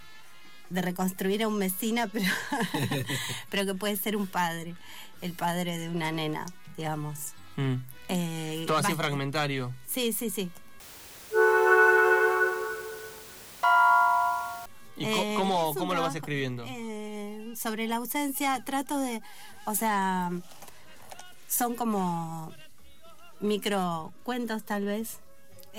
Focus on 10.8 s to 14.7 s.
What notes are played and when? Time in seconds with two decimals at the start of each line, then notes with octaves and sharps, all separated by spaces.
11.32 F#4 A4 C5 F#6
13.63 F5 A#5 B5 C#6 F6